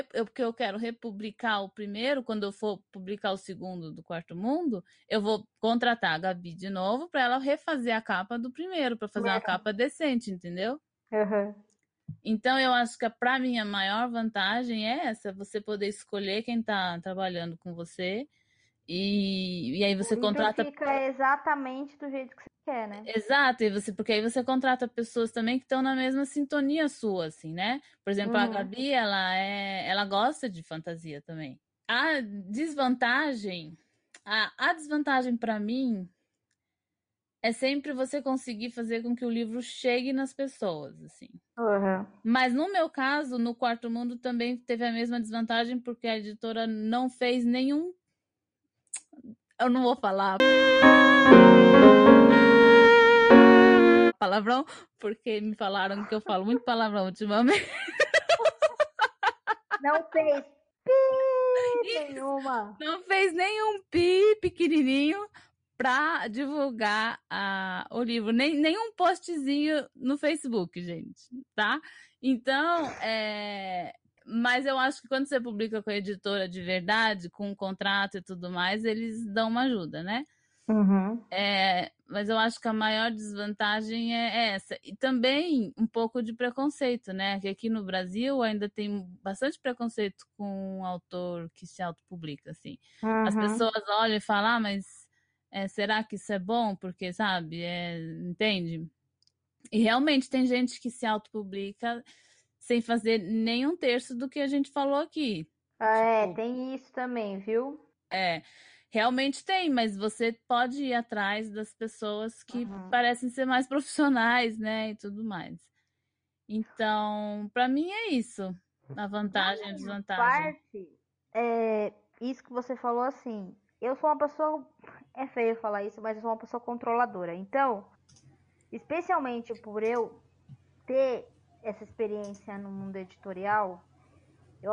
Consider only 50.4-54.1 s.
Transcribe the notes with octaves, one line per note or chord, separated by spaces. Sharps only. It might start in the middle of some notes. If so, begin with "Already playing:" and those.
Already playing: C4 D#4 C5
C4 D#4 C#5
C4
F#3 A#3 C5
C#4
G#3 C4
A#3 C#4
A#4
A#3 C#4 F#4
F4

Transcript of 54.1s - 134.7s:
palavrão, porque me falaram que eu falo muito palavrão ultimamente. Não fez pi nenhuma. Não fez nenhum pi pequenininho pra divulgar a, o livro. Nem, nenhum postzinho no Facebook, gente, tá? Então, é... Mas eu acho que quando você publica com a editora de verdade, com um contrato e tudo mais, eles dão uma ajuda, né? Uhum. É, mas eu acho que a maior desvantagem é essa. E também um pouco de preconceito, né? Que aqui no Brasil ainda tem bastante preconceito com um autor que se autopublica, assim. As Uhum. pessoas olham e falam, ah, mas é, será que isso é bom? Porque, sabe, é, entende? E realmente tem gente que se autopublica sem fazer nem um terço do que a gente falou aqui. Ah, é, Tipo, tem isso também, viu? é, realmente tem, mas você pode ir atrás das pessoas que Uhum. parecem ser mais profissionais, né, e tudo mais. Então, para mim é isso, a vantagem e a desvantagem. parte, é, isso que você falou assim, eu sou uma pessoa, é feio falar isso, mas eu sou uma pessoa controladora. Então, especialmente por eu ter essa experiência no mundo editorial, eu